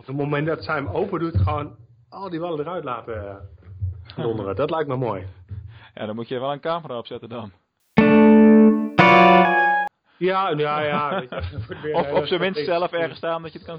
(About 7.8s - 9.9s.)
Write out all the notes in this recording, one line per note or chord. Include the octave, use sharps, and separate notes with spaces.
A3 D4
F#3 F4 B4 C#5 D5
G#5